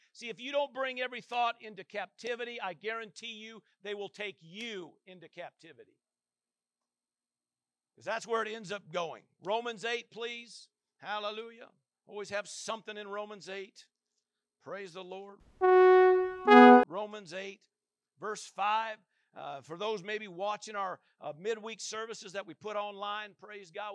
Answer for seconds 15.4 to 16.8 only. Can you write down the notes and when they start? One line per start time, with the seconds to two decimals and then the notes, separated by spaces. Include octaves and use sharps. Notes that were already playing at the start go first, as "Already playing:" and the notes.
15.62 F#4
16.48 B3 G#4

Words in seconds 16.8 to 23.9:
Romans 8, verse 5. Uh, for those maybe watching our uh, midweek services that we put online, praise God,